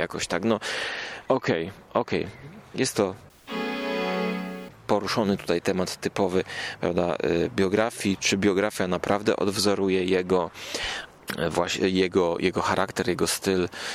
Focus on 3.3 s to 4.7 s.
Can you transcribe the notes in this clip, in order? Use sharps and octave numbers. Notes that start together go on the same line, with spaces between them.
F#3 A3 B3 C#4 G#4